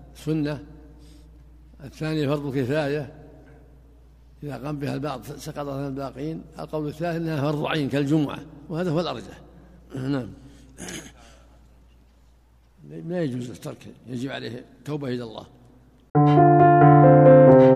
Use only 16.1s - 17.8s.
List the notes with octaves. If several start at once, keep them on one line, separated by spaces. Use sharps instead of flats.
D3
F4
F4
D3
C4
C4
C3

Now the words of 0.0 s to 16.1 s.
سنة الثانية فرض كفاية إذا قام بها البعض سقط عن الباقين القول الثالث أنها فرض عين كالجمعة وهذا هو الأرجح. نعم. لا يجوز الترك يجب عليه توبة إلى الله.